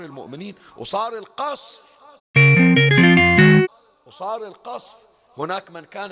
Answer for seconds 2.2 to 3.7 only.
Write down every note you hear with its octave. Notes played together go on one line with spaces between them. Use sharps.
C#3 A#4
F3 C4
C#3 A#4
G#4
F3 C4
F4
F2 F4
D#3 G#3 F#4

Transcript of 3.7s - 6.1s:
وصار القصف. هناك من كان